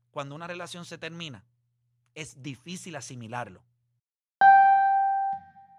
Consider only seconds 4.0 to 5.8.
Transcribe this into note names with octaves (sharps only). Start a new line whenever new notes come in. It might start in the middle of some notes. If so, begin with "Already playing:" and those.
G5